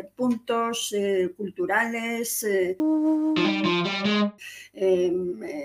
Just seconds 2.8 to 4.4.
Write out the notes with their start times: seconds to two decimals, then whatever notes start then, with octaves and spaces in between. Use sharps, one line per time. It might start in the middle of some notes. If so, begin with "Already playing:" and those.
Already playing: D#4
3.37 F3
3.45 G3
3.65 F3
3.85 G3
4.05 G#3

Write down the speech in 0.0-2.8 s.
puntos culturales,